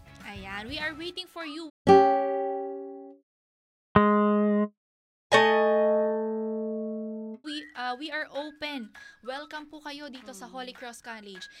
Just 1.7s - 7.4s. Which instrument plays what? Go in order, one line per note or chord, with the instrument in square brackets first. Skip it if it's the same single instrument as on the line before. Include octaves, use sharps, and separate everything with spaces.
[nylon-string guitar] C#4 G4
[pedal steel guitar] G#3
[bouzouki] A3 D#5 G#5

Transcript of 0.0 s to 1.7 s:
Ayan, we are waiting for you.